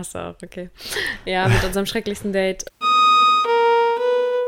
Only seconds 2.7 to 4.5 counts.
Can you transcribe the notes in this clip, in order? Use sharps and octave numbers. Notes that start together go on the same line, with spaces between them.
D#6
A#4
B4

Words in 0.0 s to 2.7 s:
hast du auch, okay. Ja, mit unserem schrecklichsten Date